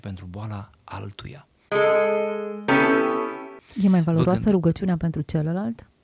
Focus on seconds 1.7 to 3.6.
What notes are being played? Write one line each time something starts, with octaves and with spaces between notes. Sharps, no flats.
G#3 A4
B3 C#4 E4 G4 A4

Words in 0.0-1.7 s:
pentru boala altuia.